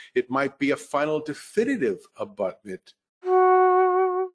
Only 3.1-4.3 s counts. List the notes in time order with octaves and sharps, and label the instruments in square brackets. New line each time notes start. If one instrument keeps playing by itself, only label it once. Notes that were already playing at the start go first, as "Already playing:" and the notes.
[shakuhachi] F#4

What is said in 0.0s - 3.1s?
It might be a final definitive abutment